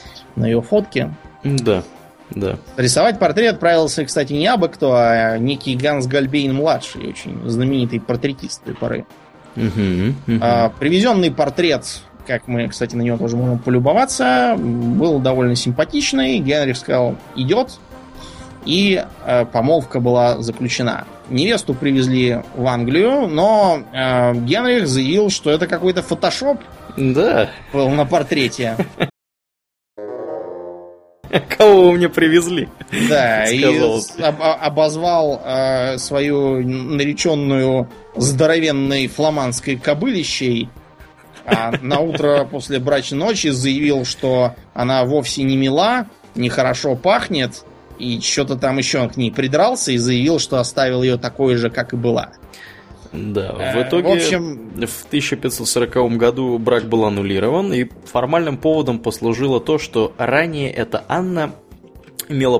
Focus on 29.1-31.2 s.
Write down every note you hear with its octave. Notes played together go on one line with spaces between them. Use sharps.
G#2
B2
A2
D#3
F2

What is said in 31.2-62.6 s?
Кого вы мне привезли? Да, и об обозвал э, свою нареченную здоровенной фламандской кобылищей. А на утро после брачной ночи заявил, что она вовсе не мила, нехорошо пахнет, и что-то там еще он к ней придрался и заявил, что оставил ее такой же, как и была. Да, в э, итоге в, общем... в 1540 году брак был аннулирован, и формальным поводом послужило то, что ранее эта Анна имела